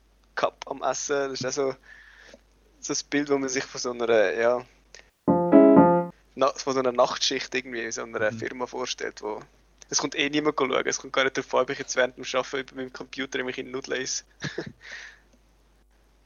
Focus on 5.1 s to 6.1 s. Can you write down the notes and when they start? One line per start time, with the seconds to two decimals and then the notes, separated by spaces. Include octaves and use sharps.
5.28 F3
5.52 G#3 C#4 E4
5.76 F3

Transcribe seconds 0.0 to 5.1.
Cup am Essen. Das ist auch so, so ein Bild, wo man sich von so einer, ja,